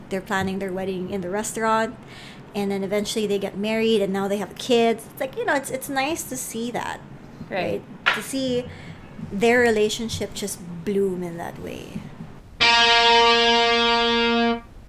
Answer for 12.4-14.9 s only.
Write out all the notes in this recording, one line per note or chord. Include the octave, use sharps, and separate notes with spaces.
A#3 A#4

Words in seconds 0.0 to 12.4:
They're planning their wedding in the restaurant, and then eventually they get married, and now they have kids. It's like you know, it's it's nice to see that, Right. right? To see their relationship just bloom in that way.